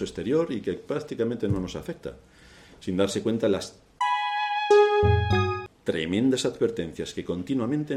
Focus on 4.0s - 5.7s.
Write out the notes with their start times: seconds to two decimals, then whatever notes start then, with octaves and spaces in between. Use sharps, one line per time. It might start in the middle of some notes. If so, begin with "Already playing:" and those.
4.01 G#5 B5
4.70 G#4
5.03 F2 A2 G#5
5.30 G2 F#4 D#6 G#6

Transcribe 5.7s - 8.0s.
tremendas advertencias que continuamente